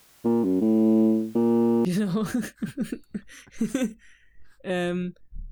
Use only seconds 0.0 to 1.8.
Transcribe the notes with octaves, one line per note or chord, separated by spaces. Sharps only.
A#2
F#2
A2
A#2